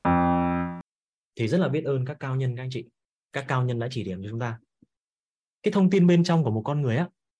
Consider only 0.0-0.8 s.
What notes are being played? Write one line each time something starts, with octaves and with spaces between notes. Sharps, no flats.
F2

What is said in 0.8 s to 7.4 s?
Thì rất là biết ơn các cao nhân, các anh chị. Các cao nhân đã chỉ điểm cho chúng ta. Cái thông tin bên trong của một con người á,